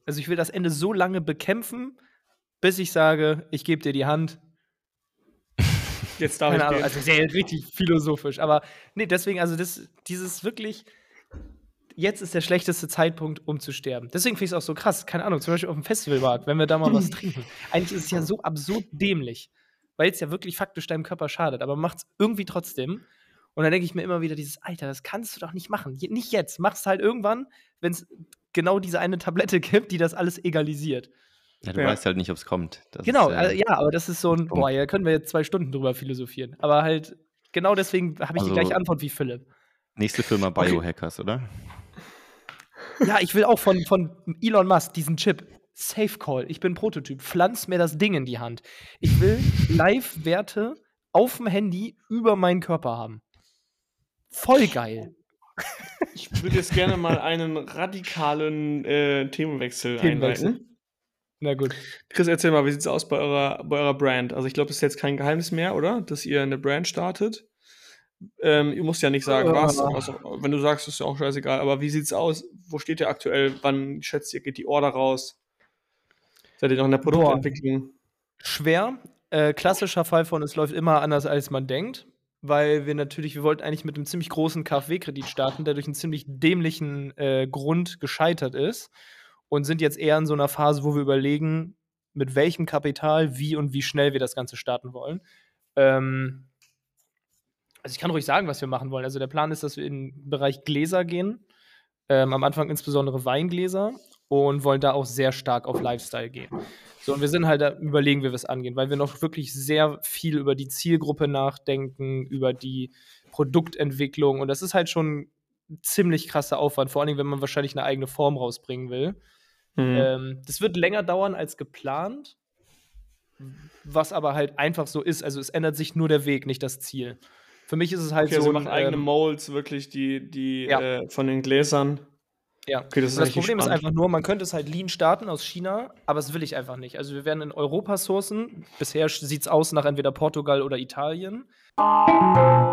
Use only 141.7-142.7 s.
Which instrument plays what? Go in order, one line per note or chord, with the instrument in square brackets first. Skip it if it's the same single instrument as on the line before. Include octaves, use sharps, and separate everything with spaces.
[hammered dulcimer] G#3 D4
[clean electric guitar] E4
F#3
[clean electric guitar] B2 C5 [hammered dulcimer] F3 A4 B4